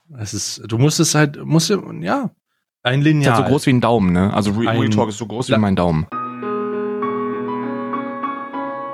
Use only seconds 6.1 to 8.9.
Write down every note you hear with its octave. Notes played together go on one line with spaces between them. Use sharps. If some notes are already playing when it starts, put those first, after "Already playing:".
B2 D#6
G#3
G#3
B2 C#6
B2
B5
C#4
C#4 C#6
C#4 C#6
C#4 B5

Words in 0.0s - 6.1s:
Es ist, du musst es halt, musst du, ja, ein Ist Lineal. halt so groß wie ein Daumen, ne? Also Re Ein- Real Talk ist so groß wie mein Daumen.